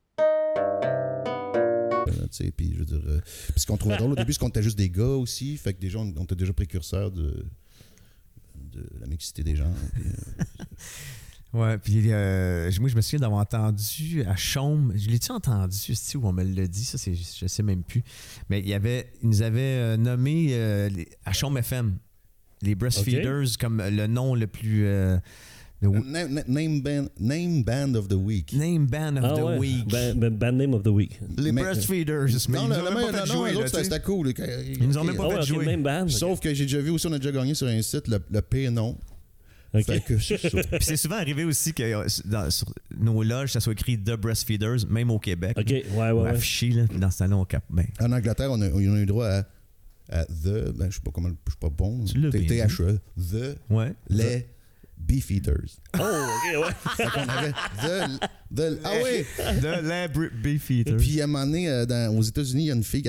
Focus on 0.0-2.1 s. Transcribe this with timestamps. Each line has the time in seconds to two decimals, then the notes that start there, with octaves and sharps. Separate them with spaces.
0.18 D#4
0.56 G2
0.82 C3
1.26 B3
1.54 A#2
1.91 F#4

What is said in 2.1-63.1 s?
là, Puis je veux dire, euh, puis ce qu'on trouvait drôle au début, c'est qu'on était juste des gars aussi. Fait que déjà, on, on était déjà précurseurs de, de la mixité des gens. puis, euh, Ouais, puis euh, moi, je me souviens d'avoir entendu à Chaume, je l'ai-tu entendu, c'est où on me l'a dit, ça, c'est, je sais même plus. Mais il y avait, ils nous avaient euh, nommé euh, les- à Chaume FM, les Breastfeeders, comme le nom le plus. euh, le name, band, name Band of the Week. name Band of Ah the ouais. Week. Ban- ban- band name of the week. les Mais- Breastfeeders. Mais non, le- même pas non, non, c'était cool. Ils nous ont même pas Ah fait jouer. Sauf que j'ai déjà vu aussi, on a déjà gagné sur un site le, le P. C'est ça. Puis c'est souvent arrivé aussi que euh, dans, sur nos loges, ça soit écrit The Breastfeeders, même au Québec. Ok, ouais, ouais, Ou ouais. affiché, là, puis dans ce temps-là, on cap. Ben, En Angleterre, on a, on a eu droit à, à The, ben, je sais pas comment, je suis pas bon. THE, The, ouais. les Beefeaters. Oh, ok, ouais. Fait qu'on avait The, the- ah oui! The Les Beefeaters. Puis à un moment donné, euh, dans- aux États-Unis, il y a une fille qui